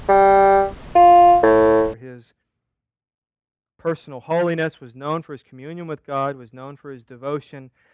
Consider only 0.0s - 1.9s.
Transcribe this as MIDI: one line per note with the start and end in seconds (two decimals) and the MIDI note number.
0.09 0.64 55
0.96 1.37 65
1.43 1.87 45